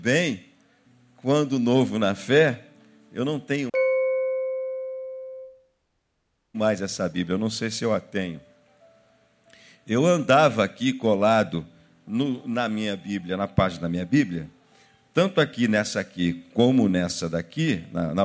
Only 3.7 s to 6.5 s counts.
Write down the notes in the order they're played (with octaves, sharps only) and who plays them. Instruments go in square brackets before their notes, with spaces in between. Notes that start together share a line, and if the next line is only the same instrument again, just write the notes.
[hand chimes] C5 C#7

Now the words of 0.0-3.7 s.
bem, quando novo na fé, eu não tenho